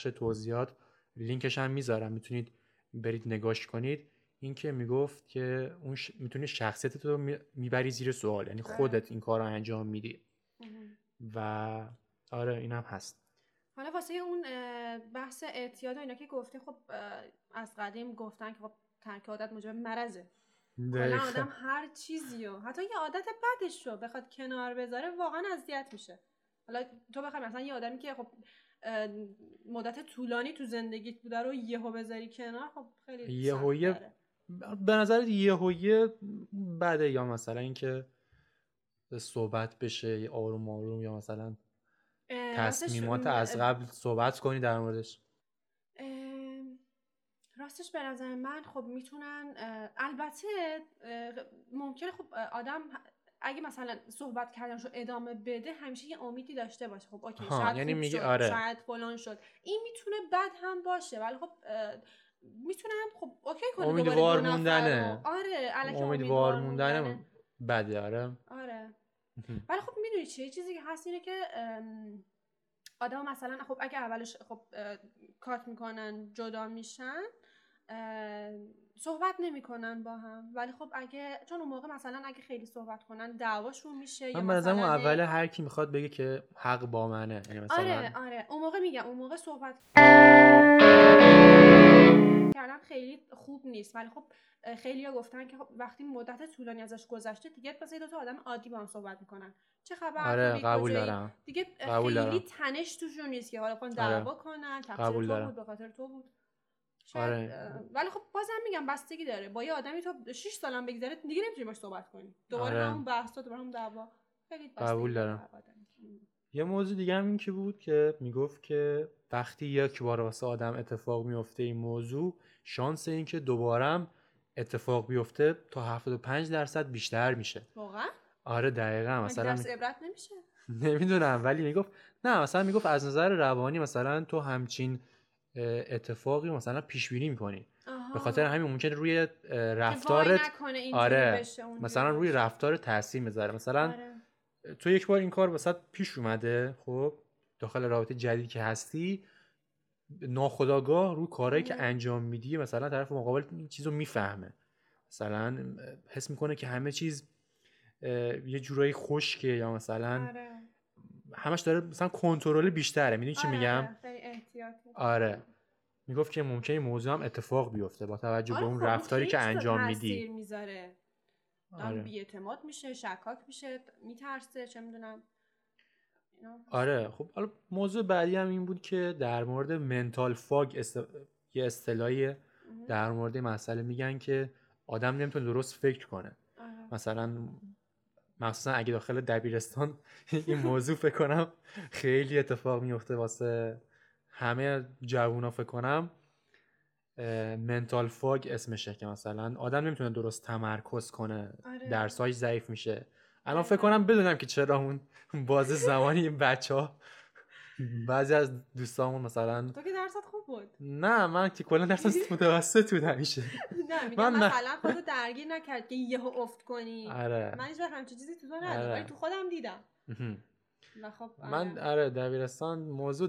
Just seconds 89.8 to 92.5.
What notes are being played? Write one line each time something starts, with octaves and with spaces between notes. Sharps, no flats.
C3 D4
G#3 A3 C#5
D3 E3 F3 G#3 B3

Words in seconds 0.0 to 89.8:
توضیحات لینکش هم می‌ذارم می‌تونید برید نگاش کنید این که می‌گفت که اون ش... می‌تونی شخصیتت رو می- می‌بری زیر سوال یعنی آره. خودت این کار رو انجام میدی. و آره اینم هست حالا واسه اون بحث اعتیاد و اینا که گفتی خب از قدیم گفتن که خب ترک عادت موجب مرضه کلا دقیقاً. آدم هر چیزی رو حتی یه عادت بدش رو بخواد کنار بذاره واقعا اذیت میشه حالا تو بخوای مثلا یه آدمی که خب مدت طولانی تو زندگیت بوده رو یهو بذاری کنار خب خیلی یهویه سخت‌تره. به نظر یهویه بده یا مثلا اینکه صحبت بشه یه آروم آروم یا مثلا تصمیمات از قبل صحبت کنی در موردش. راستش به نظر من خب می‌تونن البته ممکنه خب آدم اگه مثلا صحبت کردنشو ادامه بده همیشه یه امیدی داشته باشه. خب اوکی شاید یعنی شد آره. شاید فلان شد. این می‌تونه بد هم باشه ولی خب هم خب اوکی کنه امیدوار موندنه. آره امیدوار موندن بده آره. آره. ولی خب می‌دونی چه چیزی که هست اینه که آدم مثلا خب اگه اولش خب کات می‌کنن جدا میشن صحبت نمی‌کنن با هم. ولی خب اگه چون اون موقع مثلا اگه خیلی صحبت کنن دعواشون میشه من اون مثلا اول هر کی می‌خواد بگه که حق با منه. یعنی مثلا آره آره. اون موقع میگم اون موقع صحبت